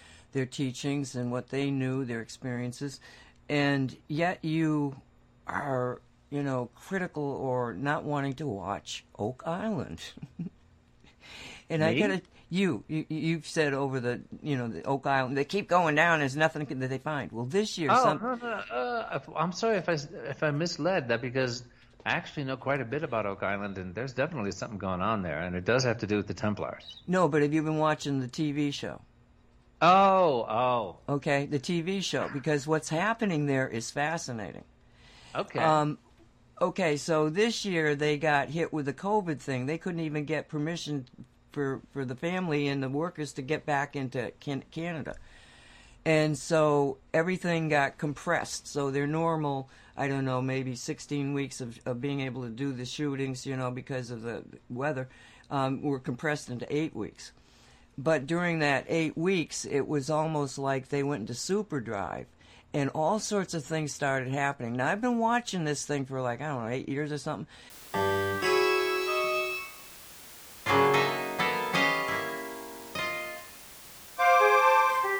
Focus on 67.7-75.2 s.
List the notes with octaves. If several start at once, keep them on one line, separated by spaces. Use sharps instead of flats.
G2 G4 A5
E4 F#4 G#4 B4 C#5 C#6 E6
D#5
C#3 F#3 A#3 D4 F4
A#3 D#4 A4 D#5 E5
A#3 B3 A4 A#4
B3 C#4 G4 D#5 F5
A#3 E4
F4 D#5
C5 F5 D6
G#4
A5
C6
G4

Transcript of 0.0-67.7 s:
their teachings and what they knew their experiences and yet you are you know critical or not wanting to watch Oak Island. and Me? I gotta you, you you've said over the you know the Oak Island they keep going down. There's nothing that they find. Well, this year, oh, some... no, no, uh, I'm sorry if I if I misled that because I actually know quite a bit about Oak Island, and there's definitely something going on there, and it does have to do with the Templars. No, but have you been watching the TV show? Oh, oh. Okay, the TV show because what's happening there is fascinating. Okay. Um, okay, so this year they got hit with the COVID thing. They couldn't even get permission for for the family and the workers to get back into can- Canada. And so everything got compressed. So their normal, I don't know, maybe 16 weeks of, of being able to do the shootings, you know, because of the weather, um, were compressed into eight weeks. But during that eight weeks, it was almost like they went into super drive and all sorts of things started happening. Now I've been watching this thing for like I don't know eight years or something,